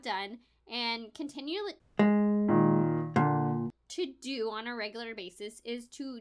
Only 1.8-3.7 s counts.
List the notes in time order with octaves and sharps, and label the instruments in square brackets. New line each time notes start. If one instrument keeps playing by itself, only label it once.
[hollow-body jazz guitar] G#3
[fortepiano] A#2 D#3
[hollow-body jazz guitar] A#2 [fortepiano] D3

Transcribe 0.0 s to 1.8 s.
done and continue